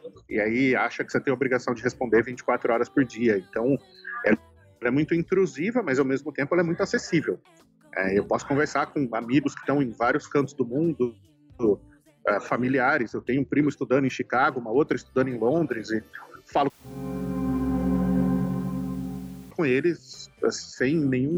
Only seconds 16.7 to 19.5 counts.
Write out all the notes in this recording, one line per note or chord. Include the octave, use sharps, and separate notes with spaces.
C2 C#3 F#3 C4